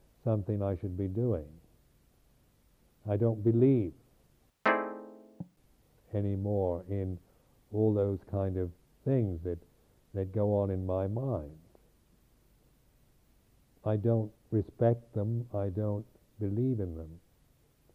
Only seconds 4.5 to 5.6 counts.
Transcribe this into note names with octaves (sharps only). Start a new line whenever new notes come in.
A3 C4 D#4 E4 G#4 D5